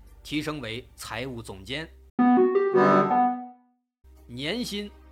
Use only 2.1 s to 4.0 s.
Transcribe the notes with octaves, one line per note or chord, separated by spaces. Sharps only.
B3
F#4
G4
F#2 D3 G3 B3 F#4
D4
B3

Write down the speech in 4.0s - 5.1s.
年薪